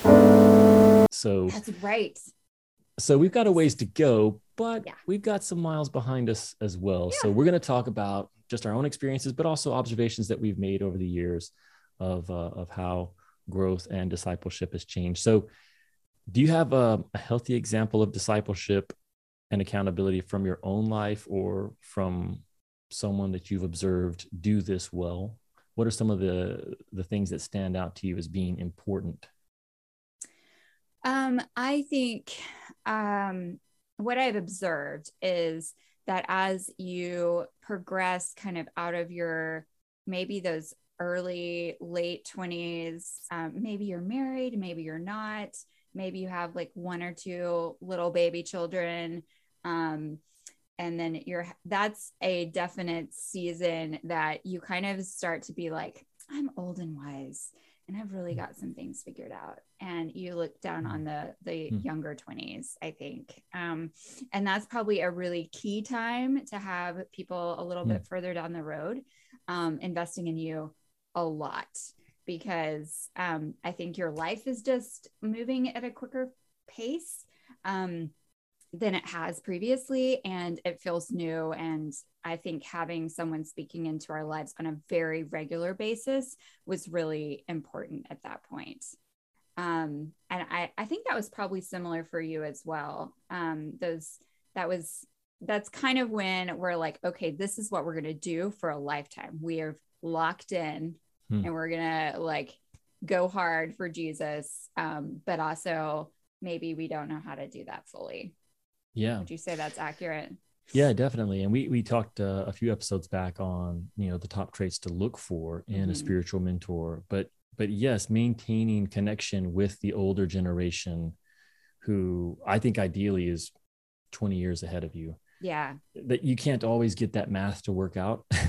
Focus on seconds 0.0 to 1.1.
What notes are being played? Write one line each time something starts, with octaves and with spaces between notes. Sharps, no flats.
G#2 G#3 A3 B3 D4